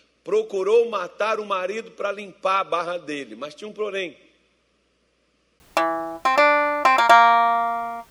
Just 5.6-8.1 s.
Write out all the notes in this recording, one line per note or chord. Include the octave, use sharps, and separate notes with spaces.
E3
C4
D4
C4
A#3
A#3